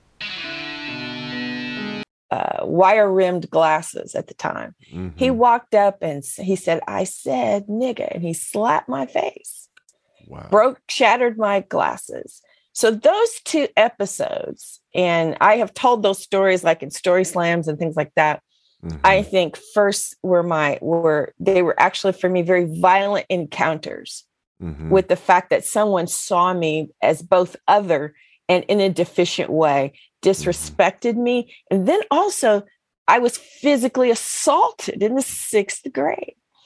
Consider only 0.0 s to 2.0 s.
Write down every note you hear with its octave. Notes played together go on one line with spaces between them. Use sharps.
G#3
F#3
E3
D3 E4
B2
B3
G#3